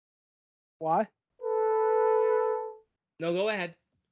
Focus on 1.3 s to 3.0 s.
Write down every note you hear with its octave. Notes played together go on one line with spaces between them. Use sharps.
A4 B4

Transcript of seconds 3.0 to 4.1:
No, go ahead.